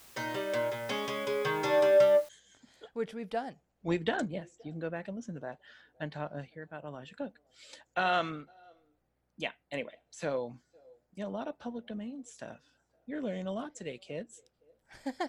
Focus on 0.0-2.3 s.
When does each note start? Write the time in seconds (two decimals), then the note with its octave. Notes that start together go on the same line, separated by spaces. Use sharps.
0.16 A#2 D#4
0.34 G3
0.54 A#2
0.72 A#2
0.89 G#3 C#4
1.08 G#3
1.27 G#3
1.45 D#3
1.63 G3 D4
1.82 G3
2.00 G3